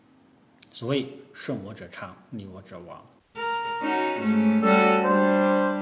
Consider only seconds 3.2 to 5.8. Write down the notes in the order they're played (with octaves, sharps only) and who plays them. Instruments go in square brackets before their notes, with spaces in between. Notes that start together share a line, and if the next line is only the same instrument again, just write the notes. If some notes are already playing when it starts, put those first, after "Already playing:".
[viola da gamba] A#4
C#4 D#4 F#4
G#2 A3 C#4
[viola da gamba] G3 C#4 F#4 [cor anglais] A4
[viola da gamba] G3 D4 [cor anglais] C5